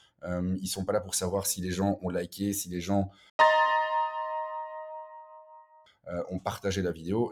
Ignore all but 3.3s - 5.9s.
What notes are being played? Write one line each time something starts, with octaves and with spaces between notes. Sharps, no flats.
D#5 A#5 C6 A6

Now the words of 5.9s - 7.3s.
euh, ont partagé la vidéo.